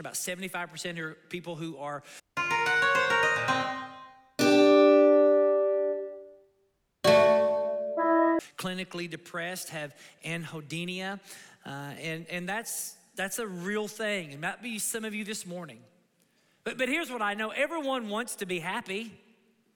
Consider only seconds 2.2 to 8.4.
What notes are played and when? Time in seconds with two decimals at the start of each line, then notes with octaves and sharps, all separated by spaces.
2.37 F4
2.50 A#4
2.66 F#5
2.82 C#5
2.95 C5
3.10 A#4
3.23 D#5
3.36 A#2
3.48 C4
4.39 D4 G4
7.04 A3 F#4 D5
7.97 E4 D#5